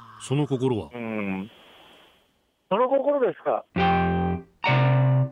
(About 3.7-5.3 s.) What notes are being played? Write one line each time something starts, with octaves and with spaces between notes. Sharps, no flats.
F2 G4 G5
C3 D5 F#5 A#5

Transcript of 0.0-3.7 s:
その心は？うん。その心ですか？